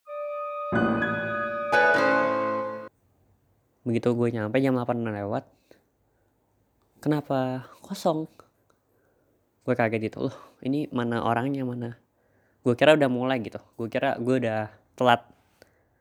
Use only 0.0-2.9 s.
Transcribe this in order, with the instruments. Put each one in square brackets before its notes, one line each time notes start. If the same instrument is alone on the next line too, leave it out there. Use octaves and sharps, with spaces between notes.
[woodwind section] D5 D#6
[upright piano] A1 A#2 F#6
G#6
[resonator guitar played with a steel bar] A3 B4 C#5 [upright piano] G#5
[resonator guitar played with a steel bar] A2 C#4 C5